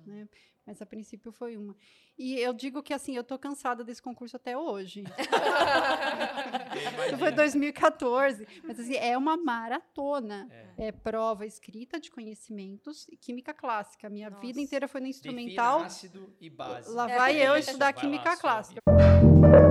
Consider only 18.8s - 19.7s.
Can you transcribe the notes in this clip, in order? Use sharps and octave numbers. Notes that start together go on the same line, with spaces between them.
F1 D5
D#2 D#3 G3
D5
C#5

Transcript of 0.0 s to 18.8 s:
né? Mas a princípio foi uma. E eu digo que assim, eu tô cansada desse concurso até hoje. foi 2014, mas assim, é uma maratona. É. é. prova escrita de conhecimentos e química clássica. Minha Nossa. vida inteira foi na instrumental. Defina ácido e base. Lá vai eu estudar química lá, clássica.